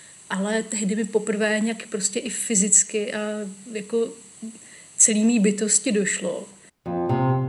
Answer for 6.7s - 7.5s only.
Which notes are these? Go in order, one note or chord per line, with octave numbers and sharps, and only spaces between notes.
F2
C3